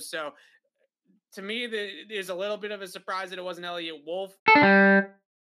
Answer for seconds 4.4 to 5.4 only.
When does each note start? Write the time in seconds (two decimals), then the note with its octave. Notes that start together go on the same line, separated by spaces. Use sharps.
4.48 A4
4.55 D4
4.63 G3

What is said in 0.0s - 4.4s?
So to me, the, is a little bit of a surprise that it wasn't Eliot Wolf,